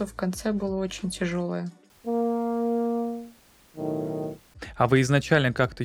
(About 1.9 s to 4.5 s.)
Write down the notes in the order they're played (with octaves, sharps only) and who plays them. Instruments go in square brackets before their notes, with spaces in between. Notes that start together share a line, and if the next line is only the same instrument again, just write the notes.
[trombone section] A#3
B1 A2 D#3